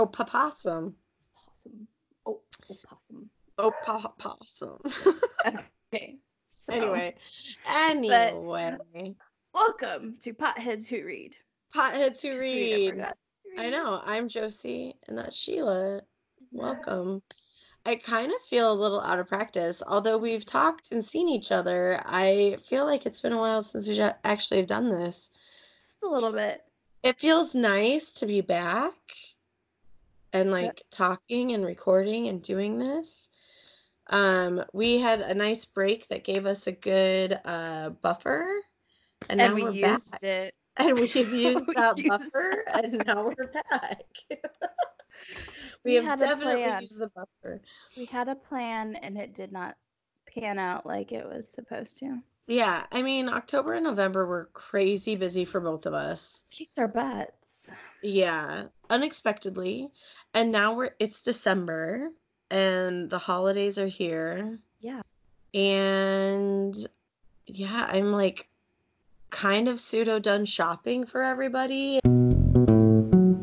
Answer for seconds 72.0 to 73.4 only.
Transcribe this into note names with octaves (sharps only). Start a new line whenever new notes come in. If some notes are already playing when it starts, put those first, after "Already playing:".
B2
F1
B2
A2
F#3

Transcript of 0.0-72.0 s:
oh possum. Possum. Oh, oh possum. Oh, po- possum. Okay. So, anyway, anyway, welcome to Potheads Who Read. Potheads who I read. I know. I'm Josie, and that's Sheila. Welcome. I kind of feel a little out of practice. Although we've talked and seen each other, I feel like it's been a while since we actually have done this. Just a little bit. It feels nice to be back and like talking and recording and doing this. Um, we had a nice break that gave us a good uh, buffer, and, And, now we we're used back. it. And we've used We that used buffer, that. and now we're back. we, We have definitely used the buffer. We had a plan and it did not pan out like it was supposed to. Yeah, I mean, October and November were crazy busy for both of us. Kicked our butts. Yeah, unexpectedly. And now we're it's December and the holidays are here. Yeah. And yeah, I'm like kind of pseudo done shopping for everybody